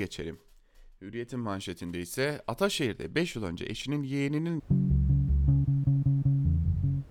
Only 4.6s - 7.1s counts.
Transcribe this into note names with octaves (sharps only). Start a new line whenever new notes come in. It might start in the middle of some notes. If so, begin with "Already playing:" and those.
C#3 F#3
C#2
C#3
C#2
C#3
C#3
C#3
C#3
C#3
E2
F#1
C#3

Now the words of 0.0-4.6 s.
geçelim. Hürriyet'in manşetinde ise Ataşehir'de 5 yıl önce eşinin yeğeninin